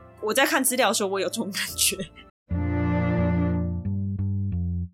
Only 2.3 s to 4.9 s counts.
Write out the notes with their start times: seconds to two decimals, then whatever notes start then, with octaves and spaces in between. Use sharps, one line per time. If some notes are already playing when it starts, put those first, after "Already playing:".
2.51 F2 A#2 F3 D4
3.18 F2
3.85 G2
4.19 G2
4.52 F2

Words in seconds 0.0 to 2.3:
我在看资料的时候，我有这种感觉，